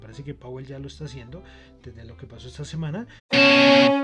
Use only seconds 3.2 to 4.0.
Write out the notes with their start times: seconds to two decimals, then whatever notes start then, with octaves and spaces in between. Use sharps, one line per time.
3.34 B2 C#4 A5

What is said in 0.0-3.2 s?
parece que Powell ya lo está haciendo desde lo que pasó esta semana,